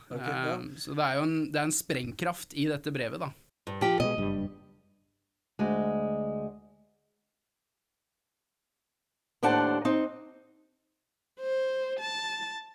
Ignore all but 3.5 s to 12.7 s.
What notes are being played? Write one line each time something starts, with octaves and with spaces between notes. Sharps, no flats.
G2
F3 G4
B2 G#3 D#5
F#1 G2 G3
D2 G#3
D#2 A2 D4 C5 F#5 A5
C4 D#4
C5
A5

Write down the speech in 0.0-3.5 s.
Okay. Um, så det er jo en, det er en sprengkraft i dette brevet, da.